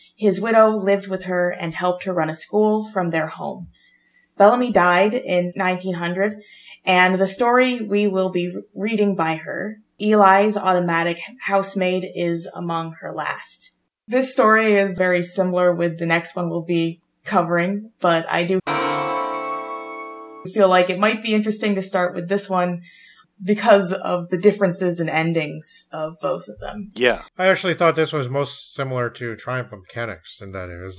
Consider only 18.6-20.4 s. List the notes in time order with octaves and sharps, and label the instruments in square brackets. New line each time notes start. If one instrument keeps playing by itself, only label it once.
[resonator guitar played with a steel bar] D3 [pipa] F#3 A#3 C4 [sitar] E4 [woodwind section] C#6